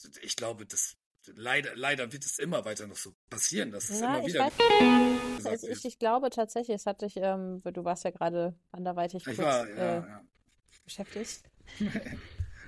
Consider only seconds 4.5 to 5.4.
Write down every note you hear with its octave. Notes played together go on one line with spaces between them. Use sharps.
A#4
G#4
B3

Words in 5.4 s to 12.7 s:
gesagt also ich, ich glaube tatsächlich, es hat dich, ähm, du warst ja gerade anderweitig kurz, war, ja, äh, ja. beschäftigt. äh,